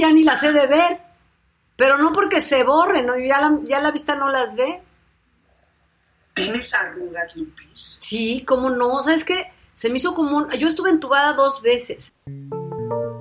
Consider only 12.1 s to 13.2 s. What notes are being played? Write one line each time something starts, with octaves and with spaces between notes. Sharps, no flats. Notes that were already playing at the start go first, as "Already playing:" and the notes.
C#3
F3 A4
A4
A#2
A#4 D5
A#2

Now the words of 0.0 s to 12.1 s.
ya ni la sé de ver. Pero no porque se borren, ¿no? Ya la, ya la vista no las ve. ¿Tienes arrugas, Lupis? Sí, cómo no, ¿sabes qué? Se me hizo como Yo estuve entubada dos veces,